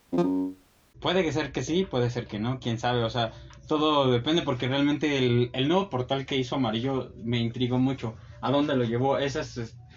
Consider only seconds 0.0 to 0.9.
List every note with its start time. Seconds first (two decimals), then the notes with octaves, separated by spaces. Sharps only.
0.12 F2
0.18 F3
0.23 F#2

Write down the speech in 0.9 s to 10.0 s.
Puede que ser que sí, puede ser que no, quién sabe, o sea. Todo depende porque realmente el, el nuevo portal que hizo Amarillo me intrigó mucho. ¿A dónde lo llevó? Esa es, es-